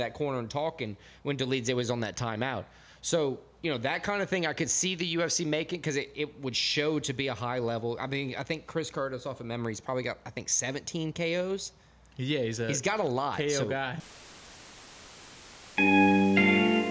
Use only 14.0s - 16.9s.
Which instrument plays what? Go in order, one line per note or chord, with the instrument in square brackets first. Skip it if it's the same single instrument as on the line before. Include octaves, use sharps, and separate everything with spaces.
[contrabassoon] G2 [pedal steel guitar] G#5
[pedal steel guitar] A3 F4 F5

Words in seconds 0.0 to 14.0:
that corner and talking." When Dolidze was on that timeout, so you know that kind of thing I could see the UFC making because it, it would show to be a high level. I mean, I think Chris Curtis off of memory, he's probably got I think 17 KOs. Yeah, he's a He's got a lot. KO so guy.